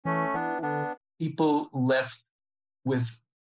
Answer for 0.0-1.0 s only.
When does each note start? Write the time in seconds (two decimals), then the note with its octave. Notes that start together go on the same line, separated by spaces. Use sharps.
0.05 E3 A3 C#4
0.34 E3 B3 D4
0.59 E3
0.62 D3 B3 D4